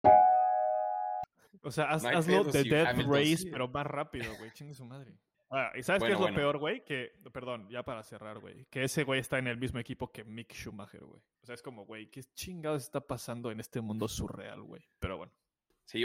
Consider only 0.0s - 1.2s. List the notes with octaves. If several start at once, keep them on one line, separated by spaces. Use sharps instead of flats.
D#5 F#5 G#5